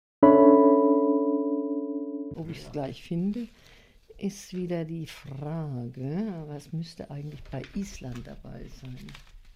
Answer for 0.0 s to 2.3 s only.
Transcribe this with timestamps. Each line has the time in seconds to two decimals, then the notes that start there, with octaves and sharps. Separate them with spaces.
0.23 C#4 D4 A4 C#5 E5 B5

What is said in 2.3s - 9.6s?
ob ich es gleich finde, ist wieder die Frage. Aber es müsste eigentlich bei Island dabei sein.